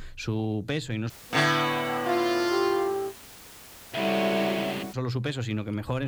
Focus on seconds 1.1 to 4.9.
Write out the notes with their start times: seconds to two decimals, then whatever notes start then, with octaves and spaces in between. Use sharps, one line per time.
1.33 A2 D3 B3 E4
2.06 F4
2.51 G4
3.94 C#2 C3 G3 E4 F#4 A4 C#5 E5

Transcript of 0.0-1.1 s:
su, peso y no